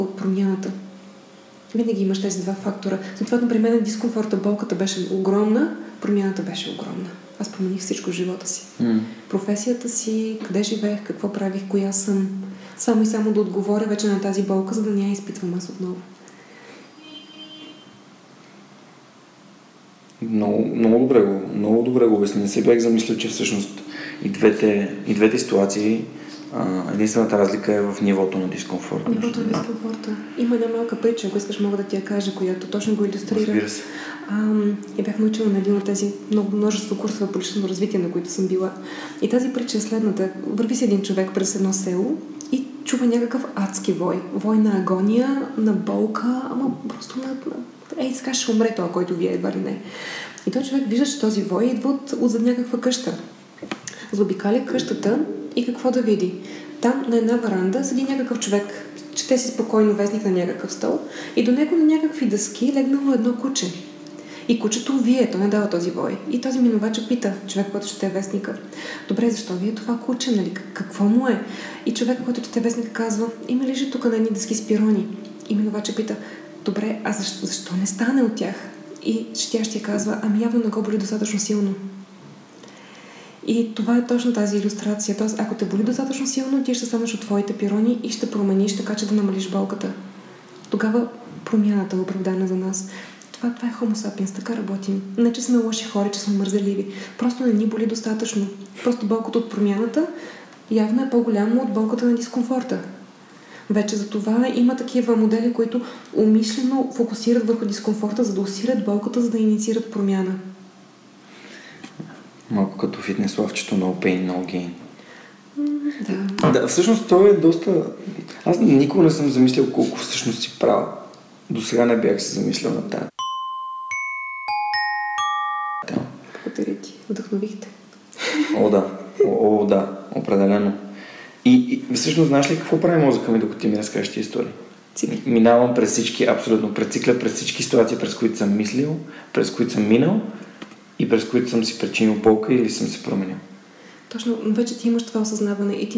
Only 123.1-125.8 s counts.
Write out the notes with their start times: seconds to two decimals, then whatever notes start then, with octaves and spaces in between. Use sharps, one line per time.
123.19 C6
123.91 C#7
124.48 G#5
124.74 A#6
125.18 D6